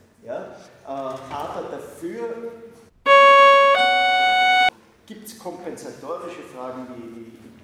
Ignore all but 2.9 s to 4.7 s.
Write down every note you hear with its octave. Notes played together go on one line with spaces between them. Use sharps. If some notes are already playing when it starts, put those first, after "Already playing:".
C#5
F#5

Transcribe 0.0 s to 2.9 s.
Ja? Äh, aber dafür